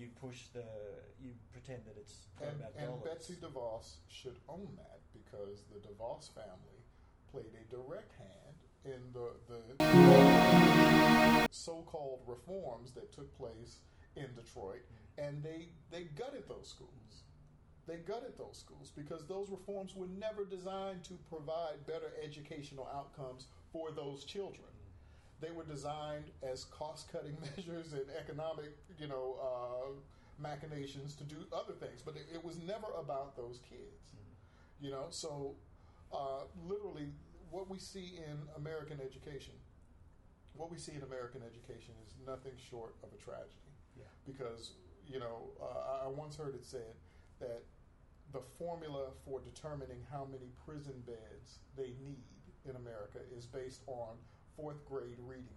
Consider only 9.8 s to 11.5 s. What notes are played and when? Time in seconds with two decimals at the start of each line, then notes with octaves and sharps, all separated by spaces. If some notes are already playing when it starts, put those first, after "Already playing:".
Already playing: D#3 A#3 D#4 F#4
9.93 C#3 F3
10.52 F3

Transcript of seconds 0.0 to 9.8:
you push the you pretend that it's and, about and dollars. Betsy DeVos should own that because the DeVos family played a direct hand in the, the